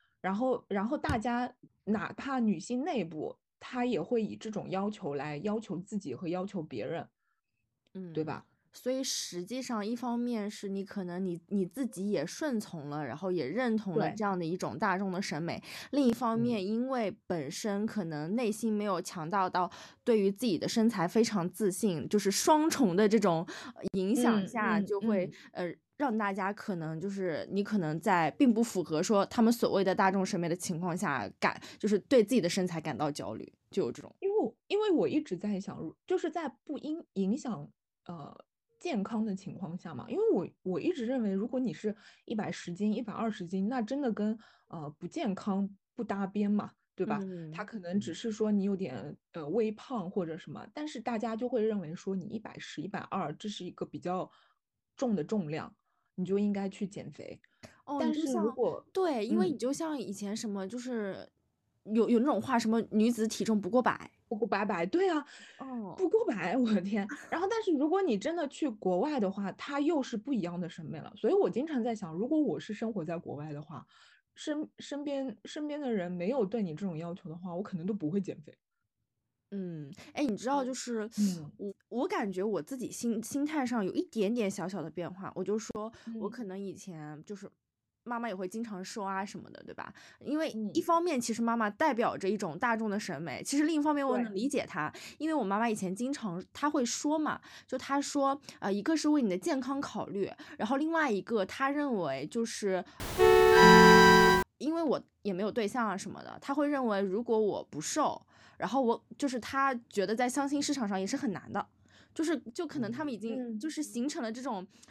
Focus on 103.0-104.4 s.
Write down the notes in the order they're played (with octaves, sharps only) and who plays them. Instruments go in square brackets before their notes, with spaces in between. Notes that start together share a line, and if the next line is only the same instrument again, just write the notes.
[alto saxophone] F#4 [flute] A4
[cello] F3 A3 [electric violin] G5 B5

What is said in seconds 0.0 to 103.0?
然后，然后大家哪怕女性内部，她也会以这种要求来要求自己和要求别人，嗯，对吧？所以实际上，一方面是你可能你你自己也顺从了，然后也认同了这样的一种大众的审美；另一方嗯面，因为本身可能内心没有强大到对于自己的身材非常自信，就是双重的这种呃影响嗯下，嗯就会、呃让大家可能就是你可能在并不符合说他们所谓的大众审美的情况下，感就是对自己的身材感到焦虑，就有这种。因为因为我一直在想，如就是在不影影响呃健康的情况下嘛，因为我我一直认为，如果你是一百十斤、一百二十斤，那真的跟呃不健康不搭边嘛，对吧？它嗯可能只是说你有点呃微胖或者什么，但是大家就会认为说你一百十、一百二，这是一个比较重的重量，你就应该去减肥。哦，但是像如果对，因为嗯你就像以前什么，就是有有那种话，什么女子体重不过百，不过百百，对啊，哦不过百，我的天！然后，但是如果你真的去国外的话，它又是不一样的审美了。所以我经常在想，如果我是生活在国外的话，身身边身边的人没有对你这种要求的话，我可能都不会减肥。嗯，哎，你知道，就是嗯。我我感觉我自己心心态上有一点点小小的变化，我就说我嗯。可能以前就是。妈妈也会经常说啊什么的，对吧？因为一嗯。方面，其实妈妈代表着一种大众的审美，其实另一方面我能理解她，因为我妈妈以前经常她会说嘛，就她说，呃，一个是为你的健康考虑，然后另外一个她认为就是